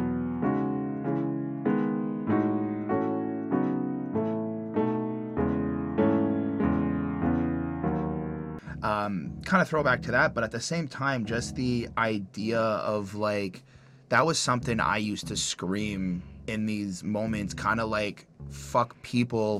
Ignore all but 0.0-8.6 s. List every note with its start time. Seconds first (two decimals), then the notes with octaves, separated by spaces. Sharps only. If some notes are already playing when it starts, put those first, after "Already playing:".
Already playing: E2 B2 F#3 B3
0.42 C#3 G#3 D#4 F#4
1.04 C#3 E3 G#3
1.65 D#3 G#3 B3
2.27 A2 G#3 D#4 F#4
2.89 A2 E3 A3 C#4 F#4
3.51 C#3 F#3 B3 D#4 F#4
4.13 A2 E3 A3 E4
4.74 B2 A3 D#4
5.37 E2 C#3 E3 G#3
5.98 G#2 E3 A3 C#4
6.60 E2 C#3 G#3
7.21 E2 C#3 E3 B3
7.83 D#2 D#3 F#3